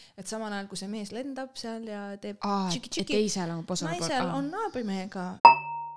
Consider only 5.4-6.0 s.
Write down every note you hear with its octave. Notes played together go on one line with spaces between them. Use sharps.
A#5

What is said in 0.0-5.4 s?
et samal ajal, kui see mees lendab seal ja teeb aa, tšiki-tšiki, teisel on posa naisel on naabrimehega